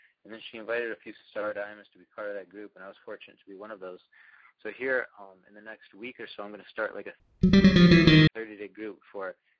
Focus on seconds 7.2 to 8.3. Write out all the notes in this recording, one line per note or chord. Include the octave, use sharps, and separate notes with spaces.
F#3
G3
F#3
F3
E3
D#3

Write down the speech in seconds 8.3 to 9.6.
30 day group for